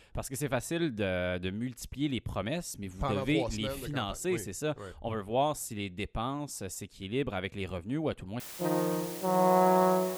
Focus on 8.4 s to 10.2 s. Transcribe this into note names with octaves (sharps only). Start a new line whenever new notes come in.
D#3 F3
E3 F#3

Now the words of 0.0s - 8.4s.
Parce que c'est facile de, de multiplier les promesses, mais vous Pendant devez les de financer. Oui, c'est ça. oui. On veut voir si les dépenses s'équilibrent avec les revenus, ou à tout le moins,